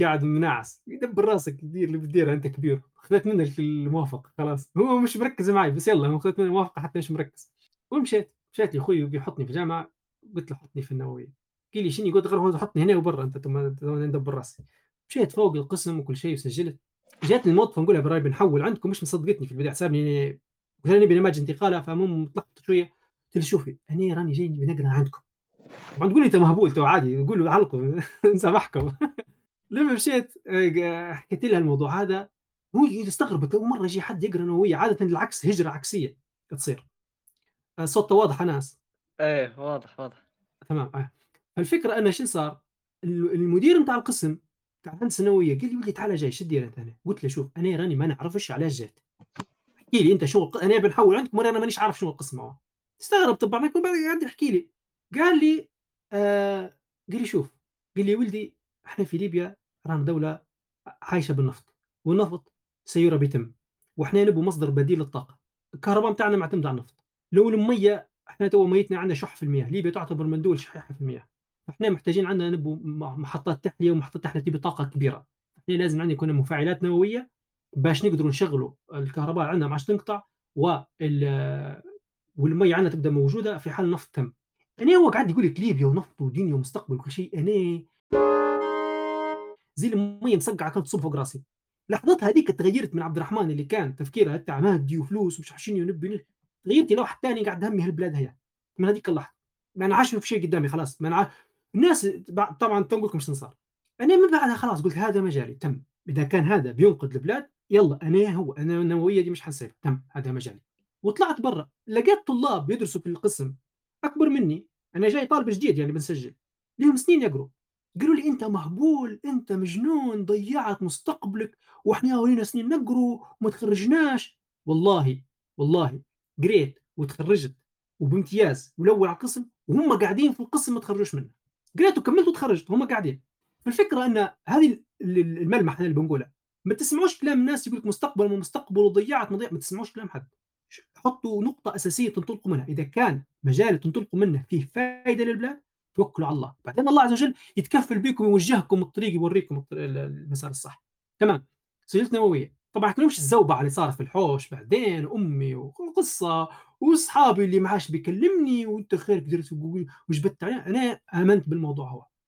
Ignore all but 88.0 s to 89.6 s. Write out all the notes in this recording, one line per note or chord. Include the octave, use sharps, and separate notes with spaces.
A#3 D4 F4 G#4 C#5
D#4 C6